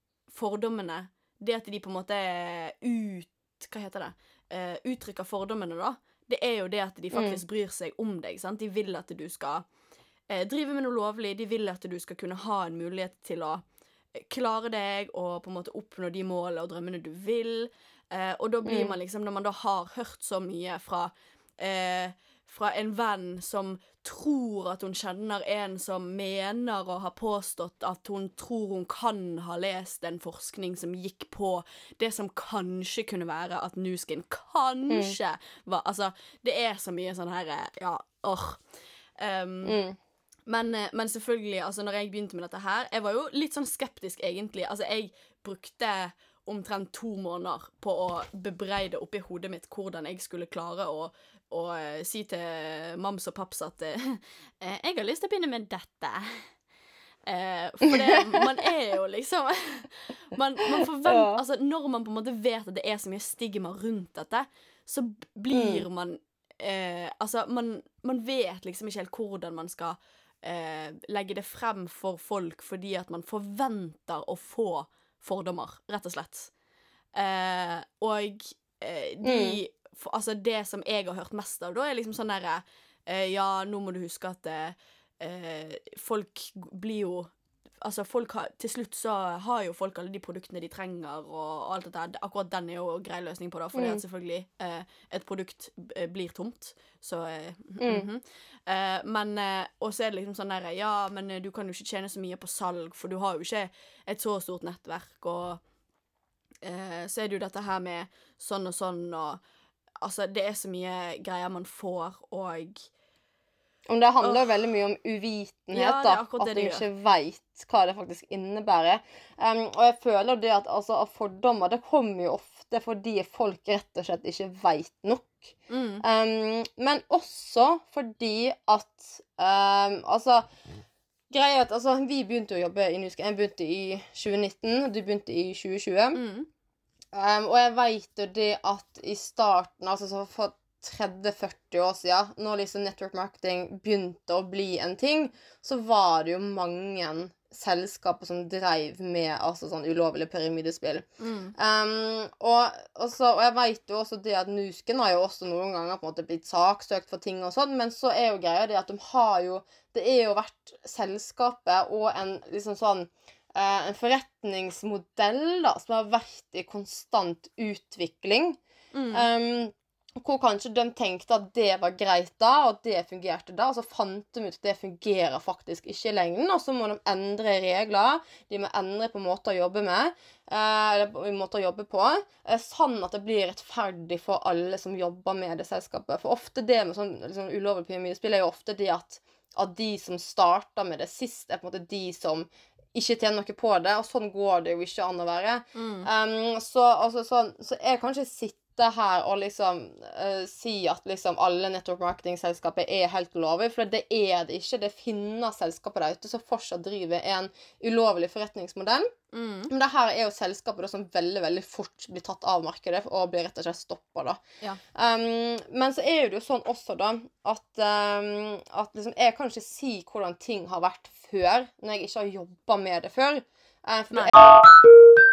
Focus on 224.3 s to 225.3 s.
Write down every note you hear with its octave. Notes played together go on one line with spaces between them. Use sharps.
E5 F5 A5 C#6 D#6
E6 F#6
A#4
G6